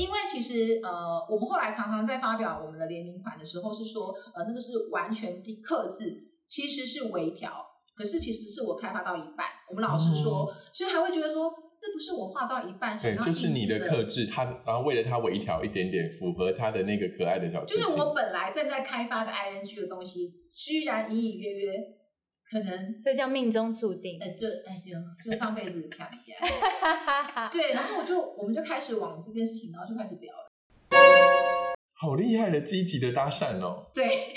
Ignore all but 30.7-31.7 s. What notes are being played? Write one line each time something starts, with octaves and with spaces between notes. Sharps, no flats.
C5 C#5 F5 A#5 C#6